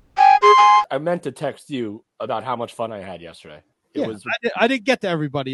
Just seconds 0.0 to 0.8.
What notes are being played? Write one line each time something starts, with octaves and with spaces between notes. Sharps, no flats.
G5 G#5
G#4 C6
G#5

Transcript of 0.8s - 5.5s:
I meant to text you about how much fun I had yesterday. It yeah, was I, did, I didn't get to everybody.